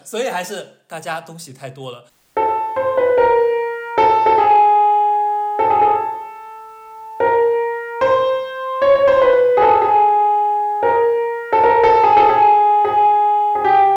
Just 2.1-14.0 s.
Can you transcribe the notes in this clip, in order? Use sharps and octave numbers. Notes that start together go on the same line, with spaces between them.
A4
C5
B4
A#4
A4
A4
G#4
A4
G#4
A4
A#4
C5
C#5
C#5
C5
B4
G#4
A4
G#4
A#4
A4
A#4
A4
G#4
A4
G#4
G#4
G#4
G4